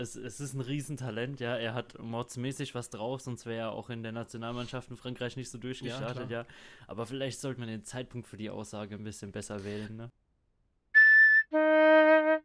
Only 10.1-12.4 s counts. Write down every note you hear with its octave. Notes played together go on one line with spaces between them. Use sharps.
A6
D#4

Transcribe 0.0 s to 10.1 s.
Es, es ist ein Riesentalent, ja. Er hat mordsmäßig was drauf, sonst wäre er auch in der Nationalmannschaft in Frankreich nicht so durchgestartet, ja, ja. Aber vielleicht sollte man den Zeitpunkt für die Aussage ein bisschen besser wählen, ne?